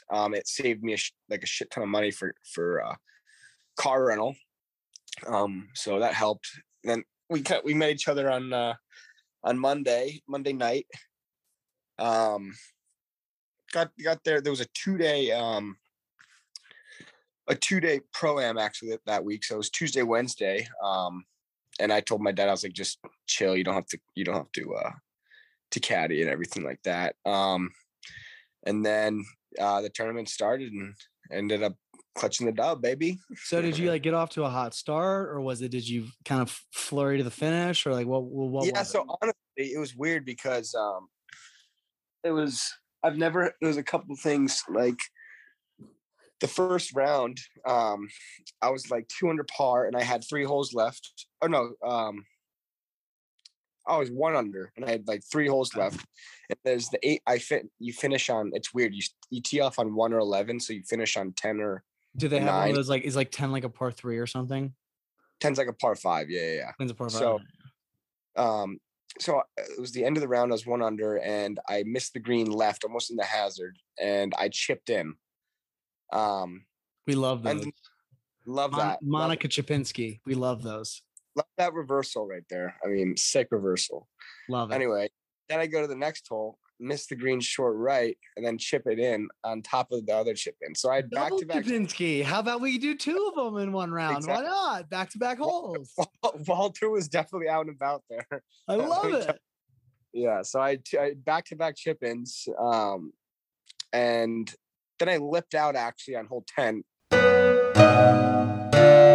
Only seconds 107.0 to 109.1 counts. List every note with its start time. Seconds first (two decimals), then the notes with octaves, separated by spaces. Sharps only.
107.11 F#2 B3
107.75 G#2 B2 D#5
108.73 D3 F4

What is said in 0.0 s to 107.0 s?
Um it saved me a sh- like a shit ton of money for for uh car rental. Um so that helped. Then we cut we met each other on uh on Monday, Monday night. Um got got there there was a 2-day um a two day pro am actually that week. So it was Tuesday, Wednesday. Um, and I told my dad, I was like, just chill. You don't have to, you don't have to, uh, to caddy and everything like that. Um, and then, uh, the tournament started and ended up clutching the dub, baby. So did you like get off to a hot start, or was it? Did you kind of flurry to the finish, or like what? What? what yeah. So it? honestly, it was weird because, um, it was, I've never, there was a couple things like the first round, um, I was like 200 par and I had three holes left. Oh no, um, I was one under and I had like three holes left. And there's the eight. I fit. You finish on. It's weird. You you tee off on one or eleven, so you finish on ten or Do they have one of those like is like ten like a par three or something? Ten's like a par five. Yeah, yeah, yeah. Wins a par five. So- Um, so uh, it was the end of the round. I was one under, and I missed the green left, almost in the hazard, and I chipped in. Um, we love those. love Mon- that. Love, Monica Chapinski. We love those. Love that reversal right there. I mean, sick reversal. Love it. Anyway, then I go to the next hole, miss the green short right, and then chip it in on top of the other chip in. So I had back to back. How about we do two of them in one round? Exactly. Why not? Back to back holes. Walter was definitely out and about there. I love it. Yeah, so I back to back chip ins, um, and then I lipped out actually on hole ten